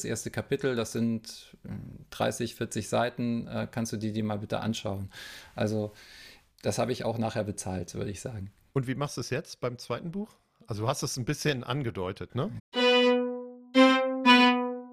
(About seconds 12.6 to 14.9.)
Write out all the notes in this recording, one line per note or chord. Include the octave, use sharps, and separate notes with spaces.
B3 B4
C4 C5
B3 B4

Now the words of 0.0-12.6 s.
erste Kapitel, das sind 30, hm, 40 Seiten, äh, kannst du die, die mal bitte anschauen. Also das habe ich auch nachher bezahlt, würde ich sagen. Und wie machst du es jetzt beim zweiten Buch? Also du hast es ein bisschen angedeutet, ne?